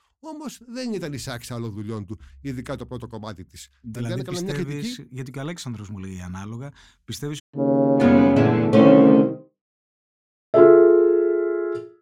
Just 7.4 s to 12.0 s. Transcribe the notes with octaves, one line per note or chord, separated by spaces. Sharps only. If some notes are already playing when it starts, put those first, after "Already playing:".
D#2 C#3
F#2 G3 G#3 B3 F4
E2 A#2 D3 G#3 A3 E5
C2 D3 D#3 A3 C#4 C5
F4 G#4 A4 E5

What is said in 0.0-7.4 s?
Όμως δεν ήταν εισάξει άλλων δουλειών του, ειδικά το πρώτο κομμάτι της. Δηλαδή, δηλαδή πιστεύεις, γιατί και ο Αλέξανδρος μου λέει ανάλογα, πιστεύεις